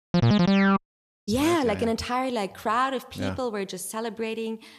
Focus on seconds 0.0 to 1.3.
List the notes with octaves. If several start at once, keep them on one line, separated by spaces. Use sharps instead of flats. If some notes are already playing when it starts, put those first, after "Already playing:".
F3
A#2
G#3
F3
G3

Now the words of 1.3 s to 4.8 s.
Yeah, right? like yeah, an entire like crowd of people yeah. were just celebrating,